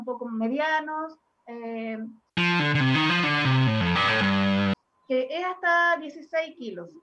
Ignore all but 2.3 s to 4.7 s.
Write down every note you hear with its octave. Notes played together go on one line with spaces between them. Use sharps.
F3
D3
D3
C3
D#3
F3
D3
C3
A2
F2
G2
A2
G2